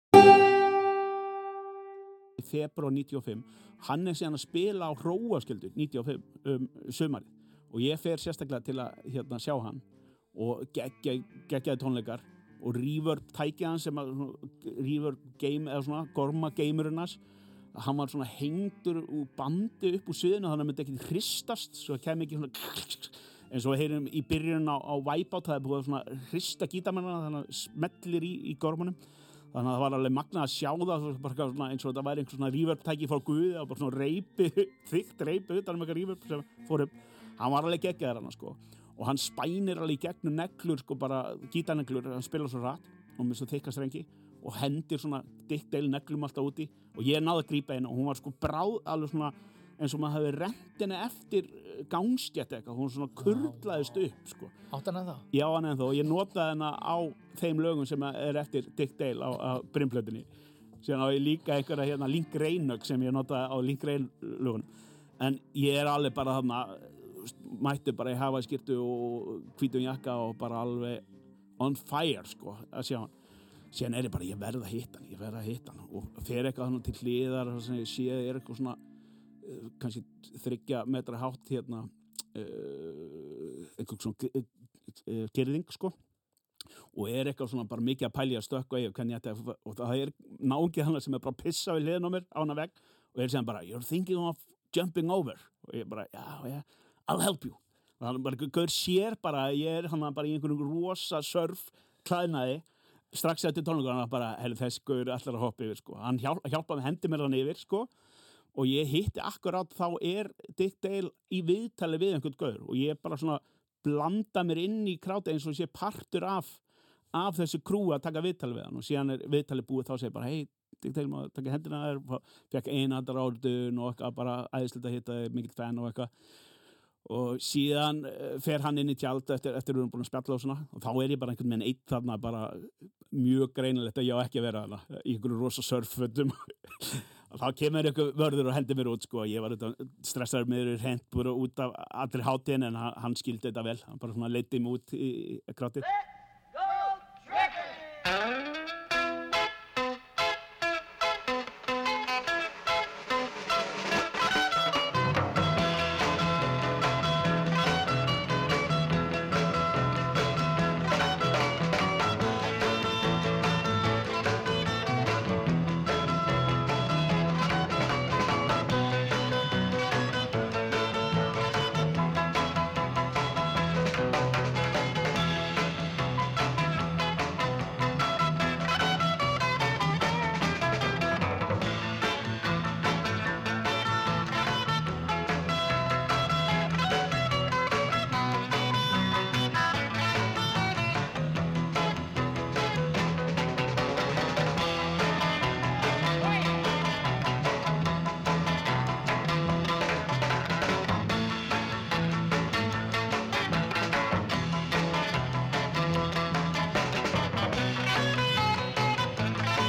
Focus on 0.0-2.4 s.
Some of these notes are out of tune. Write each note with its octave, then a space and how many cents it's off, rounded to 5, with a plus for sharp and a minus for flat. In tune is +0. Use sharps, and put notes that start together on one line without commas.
G4 +0 G5 +20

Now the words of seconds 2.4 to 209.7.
í februar 95 hann er síðan að spila á hróaskjöldu 95 um, sumari og ég fer sérstaklega til að hérna, sjá hann. Og geggja, geggjaði tónleikar. Og reverb tækið hann sem að reverb game eða svona gorma gamerinn hans hann var svona hengdur úr bandi upp úr sviðinu þannig að hann myndi ekki hristast svo það kem ekki svona en svo heyrum í byrjun á, á Wipeout það er búið svona hrista gítamennina þannig að smellir í, í gormunum þannig að það var alveg magnað að sjá það svona, eins og þetta væri einhver svona reverb-tæki frá Guði og bara svona reypi, þykkt reypi utan um eitthvað reverb sem fór upp. Hann var alveg geggjaðar hann sko. Og hann spænir alveg gegnum neglur sko bara gítarneglur, hann spila svo rætt og með svo þykka strengi og hendir svona dick deil neglum alltaf úti. Og ég náði að grípa henni og hún var sko bráð alveg svona eins og maður hefði rent henni eftir gangstjætt eitthvað, hún svona kurlaðist upp sko. Átt hann að það? Já, hann en þó, ég notaði henni á þeim lögum sem er eftir Dick Dale á, á brimplötunni. Síðan á ég líka einhverja hérna Link Reynög sem ég notaði á Link Reyn lögunum. En ég er alveg bara þarna mættu bara í hafa skirtu og hvítum jakka og bara alveg on fire sko að sjá hann. Síðan er ég bara, ég verð að hitta hann ég verð að hitta hann. Og fer eitthvað hann til hliðar og sem ég sé er eitthvað svona kannski þryggja metra hátt hérna uh, eitthvað svona uh, gerðing sko og er eitthvað svona bara mikið að pælja í og, og það er nángið hann sem er bara að pissa við hliðin á mér á hana veg og er sem bara, you're thinking of jumping over og ég bara, já, já, I'll help you og hann bara, gaur sér bara ég er hann bara í einhvern rosa surf klæðnaði strax eftir tónleikur hann bara, hefur þessi gaur allar að hoppa yfir sko. hann hjálp, hjálpaði hendi mér hann yfir sko. Og ég hitti akkurát þá er Dick Dale í viðtali við einhvern gaur og ég bara svona blanda mér inn í kráti eins og sé partur af, af þessu krú að taka viðtali við hann. Og síðan er viðtali búið þá segir bara hei, Dick Dale maður taka hendina þér. Fekk einandar árdun og eitthvað bara æðislega að hitta mikill fenn og eitthvað. Og síðan eh, fer hann inn í tjald eftir, eftir við erum búin að spjalla og svona. Og þá er ég bara einhvern veginn eitt þarna bara mjög greinilegt að ég á ekki að vera þarna í einhverju rosa surfötum og þá kemur einhver vörður og hendur mér út sko. Ég var stressaður með þér hent bara út af allir hátin en hann, hann skildi þetta vel, hann bara svona leiti mig út í, í krátið